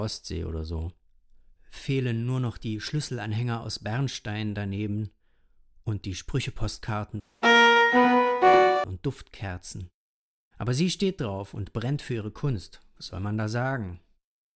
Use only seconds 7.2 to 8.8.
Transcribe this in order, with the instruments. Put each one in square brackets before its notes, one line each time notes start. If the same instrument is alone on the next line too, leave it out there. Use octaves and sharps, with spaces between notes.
[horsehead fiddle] A#3 [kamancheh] A#4
[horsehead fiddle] B3 [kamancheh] B4
[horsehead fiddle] F#4 [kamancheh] D5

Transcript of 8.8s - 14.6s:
und Duftkerzen. Aber sie steht drauf und brennt für ihre Kunst. Was soll man da sagen?